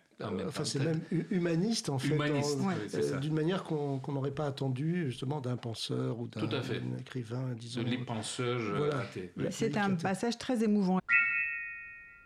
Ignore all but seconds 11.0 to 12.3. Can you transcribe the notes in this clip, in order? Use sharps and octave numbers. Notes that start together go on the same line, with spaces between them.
F6 A#6 B6 C#7 D#7 E7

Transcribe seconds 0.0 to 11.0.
enfin, c'est même humaniste en fait, d'une manière qu'on n'aurait pas attendu justement d'un penseur ou d'un écrivain, disons. De l'épenseur voilà. C'est un passage très émouvant.